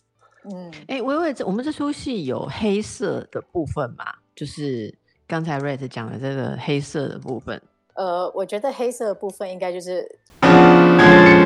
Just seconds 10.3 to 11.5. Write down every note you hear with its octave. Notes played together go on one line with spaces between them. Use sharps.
C#3 F3 B3 D4
D3 F3 G#3 C#4 G#6
A6
C#7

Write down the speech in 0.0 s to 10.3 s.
嗯，哎，微微，我们这出戏有黑色的部分嘛？就是 刚才 Red 讲的这个黑色的部分。呃，我觉得黑色的部分应该就是